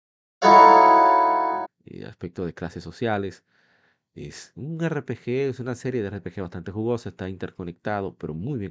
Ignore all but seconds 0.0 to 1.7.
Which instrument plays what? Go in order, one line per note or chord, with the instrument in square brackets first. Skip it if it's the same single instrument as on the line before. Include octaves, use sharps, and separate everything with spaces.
[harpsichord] D#4 E4 F#4 A4 C#5 F5